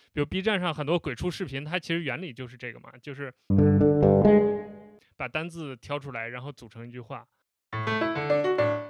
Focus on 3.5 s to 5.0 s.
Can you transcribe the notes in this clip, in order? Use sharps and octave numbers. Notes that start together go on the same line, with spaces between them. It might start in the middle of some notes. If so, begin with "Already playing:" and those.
Already playing: G2
D3
D3
G2
G#3